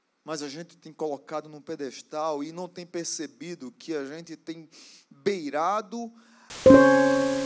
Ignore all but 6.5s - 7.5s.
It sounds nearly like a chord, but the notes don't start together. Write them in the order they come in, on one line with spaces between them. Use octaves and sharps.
C5 C#4 C#5